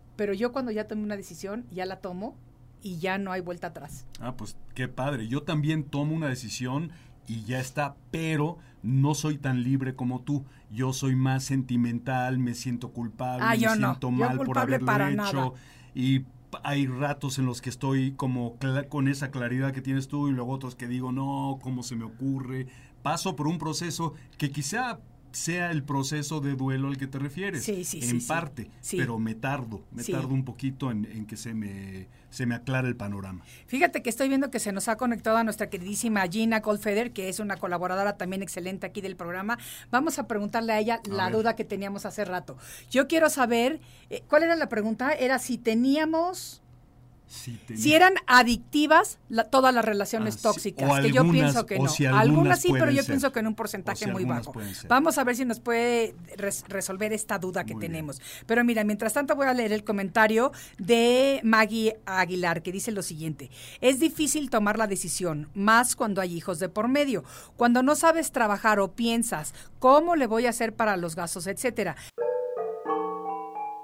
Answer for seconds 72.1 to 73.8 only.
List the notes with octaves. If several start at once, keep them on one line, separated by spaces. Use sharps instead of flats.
A#4 B4 D5 A5
A#4
A4 F5
D#4 A4 A#4 G5 C6 C#6
G5 B5
G#5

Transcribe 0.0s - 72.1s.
Pero yo cuando ya tomé una decisión, ya la tomo y ya no hay vuelta atrás. Ah, pues qué padre. Yo también tomo una decisión y ya está, pero no soy tan libre como tú. Yo soy más sentimental, me siento culpable, Ah, me no. siento Yo mal por haberlo para hecho. nada. Y hay ratos en los que estoy como con esa claridad que tienes tú y luego otros que digo, no, ¿cómo se me ocurre? Paso por un proceso que quizá sea el proceso de duelo al que te refieres. Sí, sí, sí, En sí. parte, pero me tardo, me tardo un poquito en, en que se me, se me aclare el panorama. Fíjate que estoy viendo que se nos ha conectado a nuestra queridísima Gina Goldfeder, que es una colaboradora también excelente aquí del programa. Vamos a preguntarle a ella A la ver. duda que teníamos hace rato. Yo quiero saber, eh, ¿cuál era la pregunta? Era si teníamos... Sí, Si eran adictivas la- todas las relaciones Ah, tóxicas, que yo pienso que no. si algunas, algunas sí, pero yo ser. pienso que en un porcentaje si muy bajo. Vamos a ver si nos puede res- resolver esta duda que Muy bien. tenemos. Pero mira, mientras tanto voy a leer el comentario de Maggie Aguilar, que dice lo siguiente. Es difícil tomar la decisión, más cuando hay hijos de por medio. Cuando no sabes trabajar o piensas cómo le voy a hacer para los gastos, etcétera.